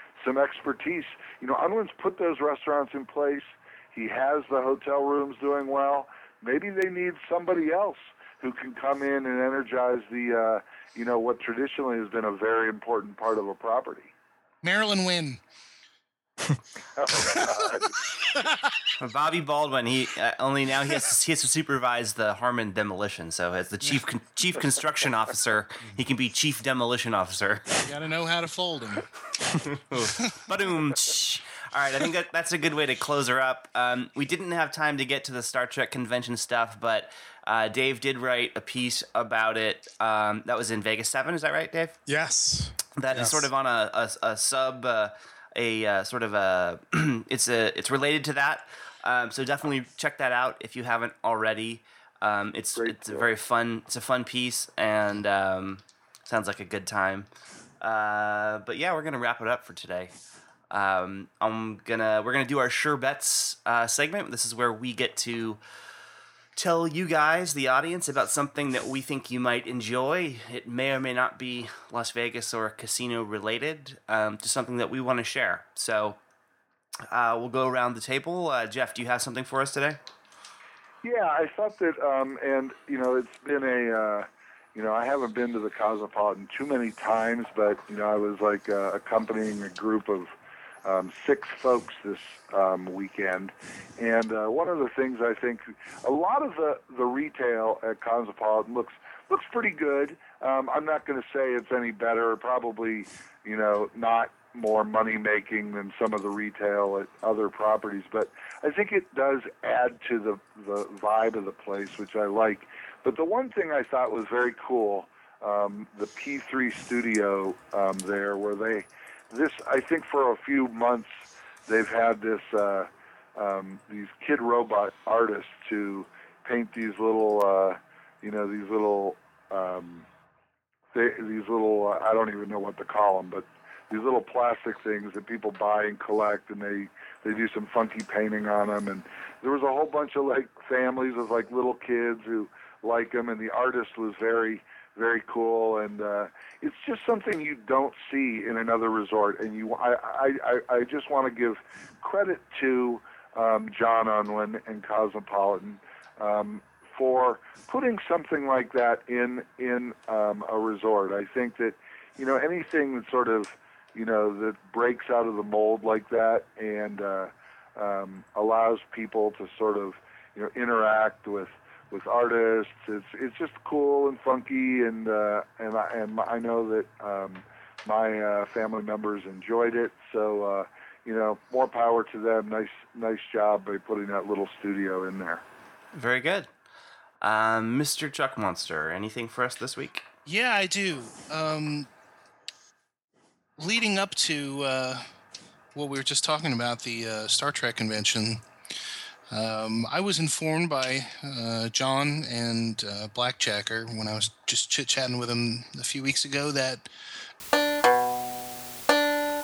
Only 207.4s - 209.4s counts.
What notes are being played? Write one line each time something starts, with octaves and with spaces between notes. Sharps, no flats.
D4
B2
D4